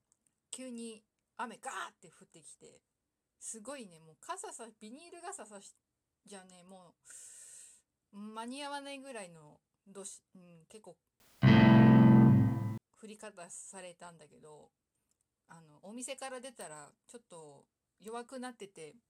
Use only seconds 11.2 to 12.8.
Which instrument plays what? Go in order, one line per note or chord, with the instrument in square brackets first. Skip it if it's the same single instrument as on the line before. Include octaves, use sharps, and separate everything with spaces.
[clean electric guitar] C2 A2